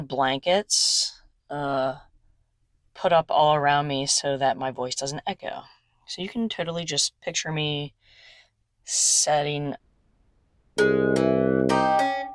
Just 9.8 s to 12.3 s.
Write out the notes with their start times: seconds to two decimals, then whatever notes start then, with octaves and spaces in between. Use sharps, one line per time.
10.78 C2 G#3
11.16 E3
11.69 C4 D#4 G4
11.99 C#4